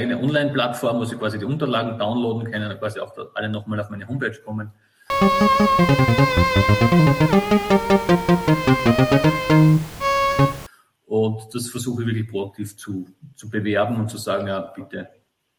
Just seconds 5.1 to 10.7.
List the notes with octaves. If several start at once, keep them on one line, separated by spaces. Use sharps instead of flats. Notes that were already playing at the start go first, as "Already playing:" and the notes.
Already playing: C#5
G3
G#3
G#3
F3 C5
C#3
C3
A#2
C#3
F2
G2
G#2
A#2
F3
D#3 C5
C#3
D#3
G3 G#4
G#3
G3 A#4
G3
F3 A#4
F3
D#3 C5
C3
A#2 D#5
C3
C#3
D#3 C5
D#3
C#5
C#3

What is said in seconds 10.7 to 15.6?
Und das versuche ich wirklich proaktiv zu, zu bewerben und zu sagen, ja, bitte,